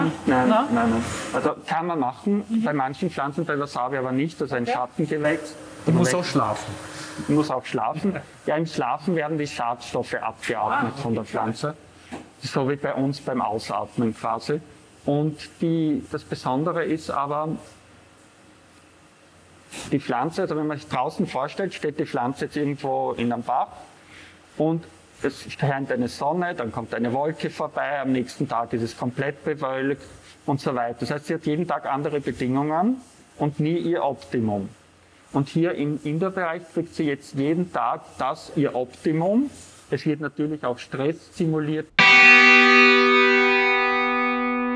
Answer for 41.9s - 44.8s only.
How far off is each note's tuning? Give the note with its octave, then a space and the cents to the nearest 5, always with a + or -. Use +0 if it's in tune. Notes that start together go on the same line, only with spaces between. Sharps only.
B3 -5 G4 -15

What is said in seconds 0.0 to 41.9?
Nein, nein, nein, nein. Also kann man machen, mhm. bei manchen Pflanzen, bei Wasabi aber nicht, das ist ein ja. Schattengewächs. Du musst auch schlafen. Du musst auch schlafen. Ja, im Schlafen werden die Schadstoffe abgeatmet ah, von der Pflanze. So wie bei uns beim Ausatmen quasi. Und die, das Besondere ist aber, die Pflanze, also wenn man sich draußen vorstellt, steht die Pflanze jetzt irgendwo in einem Bach und es scheint eine Sonne, dann kommt eine Wolke vorbei, am nächsten Tag ist es komplett bewölkt und so weiter. Das heißt, sie hat jeden Tag andere Bedingungen und nie ihr Optimum. Und hier im Indoor-Bereich kriegt sie jetzt jeden Tag das ihr Optimum. Es wird natürlich auch Stress simuliert.